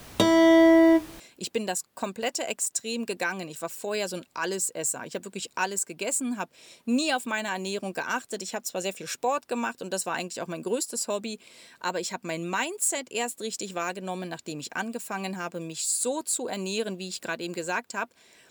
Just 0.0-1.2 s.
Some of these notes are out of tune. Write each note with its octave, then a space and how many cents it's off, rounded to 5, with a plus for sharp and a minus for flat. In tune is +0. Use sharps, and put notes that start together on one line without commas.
E4 -10